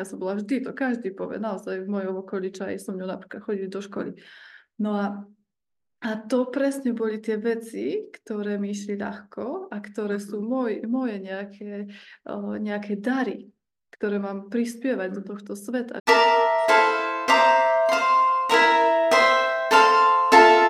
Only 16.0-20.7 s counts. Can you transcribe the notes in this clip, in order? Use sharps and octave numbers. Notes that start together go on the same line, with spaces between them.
A#4 E5 A5 D6
E4 A4 C5 F5
C5 E5 A#5 D6
C5 F5 C6
E4 A#4 E5 A#5
C5 E5 G5
A4 C5 F5 C6
F4 A4 E5 A5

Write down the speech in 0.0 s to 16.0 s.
som bola vždy, to každý povie, naozaj v mojom okolí, čo aj som ňou napríklad chodili do školy. No a a to presne boli tie veci, ktoré mi išli ľahko a ktoré sú moj, moje nejaké, nejaké dary, ktoré mám prispievať do tohto sveta,